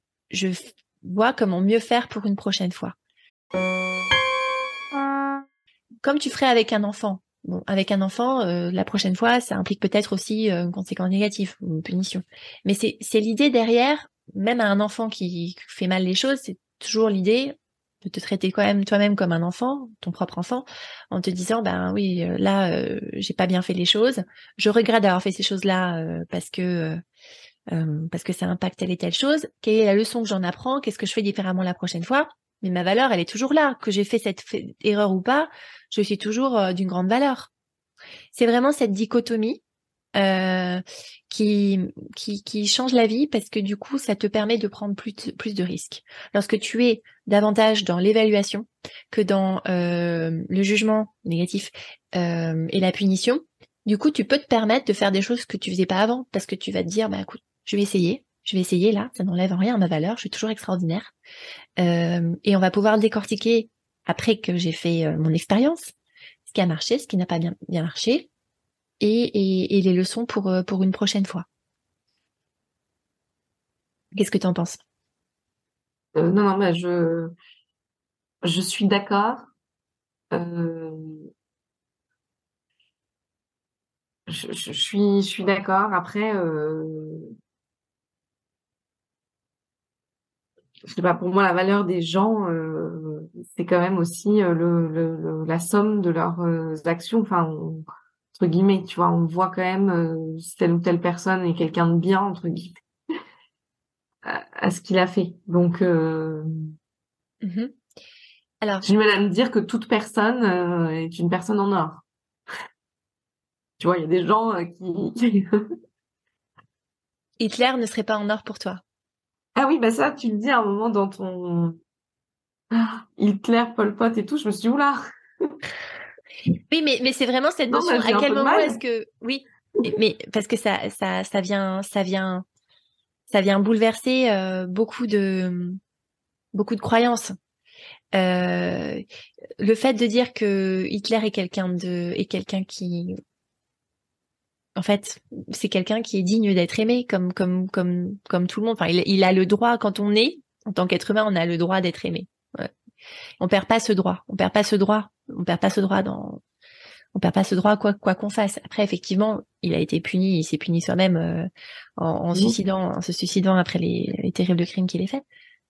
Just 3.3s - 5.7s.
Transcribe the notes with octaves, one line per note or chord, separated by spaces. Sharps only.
F#3 C#6 D7
C5 G#6 C7 G7
C#4